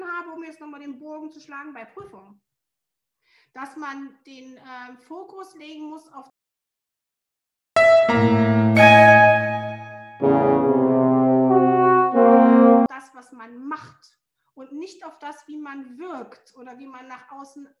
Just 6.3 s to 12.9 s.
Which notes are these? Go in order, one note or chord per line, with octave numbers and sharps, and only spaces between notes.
E5 B6
A2 A#3 A#5
D#5 G#5 C#7
E2 A2 C#3
C3
F#4
A#3 C4